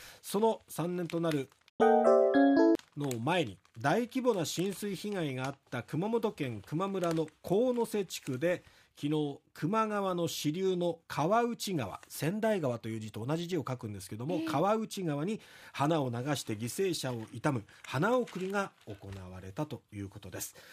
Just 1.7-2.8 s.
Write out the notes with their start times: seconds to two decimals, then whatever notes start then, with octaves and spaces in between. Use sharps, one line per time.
1.80 A#3 A4 D#5 F#5 G5
2.04 G4 C5 D5 E5
2.34 C#4 F5 G#6
2.56 E4 A4